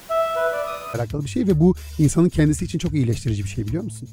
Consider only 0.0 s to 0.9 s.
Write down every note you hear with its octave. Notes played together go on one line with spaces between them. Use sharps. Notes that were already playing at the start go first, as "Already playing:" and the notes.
E5
B4
D5
D#6